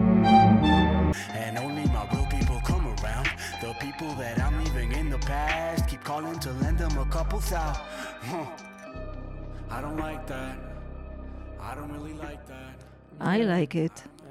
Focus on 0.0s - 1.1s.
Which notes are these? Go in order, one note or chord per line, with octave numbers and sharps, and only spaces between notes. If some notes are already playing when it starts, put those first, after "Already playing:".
Already playing: A1 A2 F#3
G5
D#2 D#3 F#3 A5